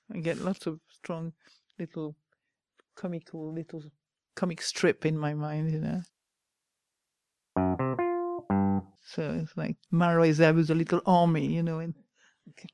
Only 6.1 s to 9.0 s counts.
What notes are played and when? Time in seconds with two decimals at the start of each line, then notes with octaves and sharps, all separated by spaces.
7.56 F#2
7.79 C3
7.99 F4
8.50 G2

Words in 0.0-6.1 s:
I get lots of strong little comical little comic strip in my mind, you know.